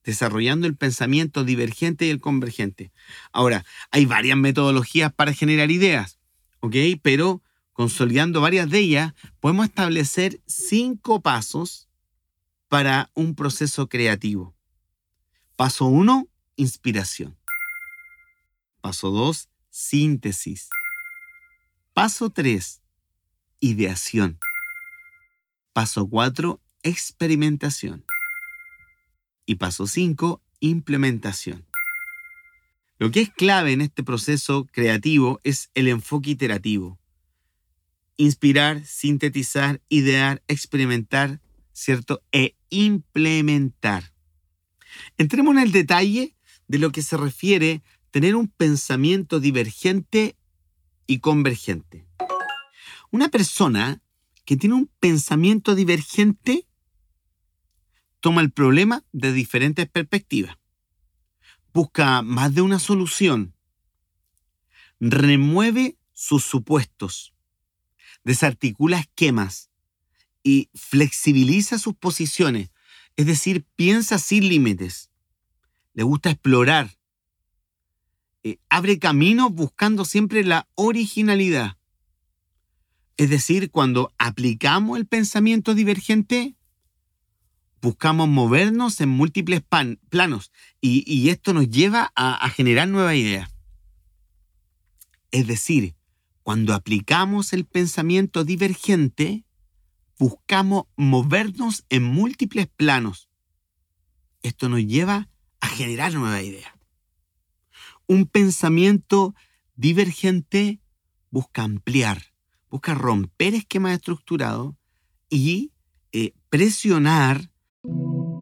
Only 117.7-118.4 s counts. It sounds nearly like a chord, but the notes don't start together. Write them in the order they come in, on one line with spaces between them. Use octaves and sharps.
B3 E3 C#3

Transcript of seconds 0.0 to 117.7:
Desarrollando el pensamiento divergente y el convergente. Ahora, hay varias metodologías para generar ideas, ¿ok? Pero consolidando varias de ellas, podemos establecer cinco pasos para un proceso creativo. Paso 1, inspiración. Paso 2, síntesis. Paso 3, ideación. Paso 4, experimentación. Y paso 5, implementación. Lo que es clave en este proceso creativo es el enfoque iterativo. Inspirar, sintetizar, idear, experimentar, ¿cierto? E implementar. Entremos en el detalle de lo que se refiere tener un pensamiento divergente y convergente. Una persona que tiene un pensamiento divergente toma el problema de diferentes perspectivas, busca más de una solución, remueve sus supuestos, desarticula esquemas y flexibiliza sus posiciones es decir, piensa sin límites. Le gusta explorar. Eh, abre camino buscando siempre la originalidad. Es decir, cuando aplicamos el pensamiento divergente, buscamos movernos en múltiples planos y, esto nos lleva a, a generar nuevas ideas. Es decir, cuando aplicamos el pensamiento divergente, buscamos movernos en múltiples planos. Esto nos lleva a generar nuevas ideas. Un pensamiento divergente busca ampliar, busca romper esquemas estructurados y eh, presionar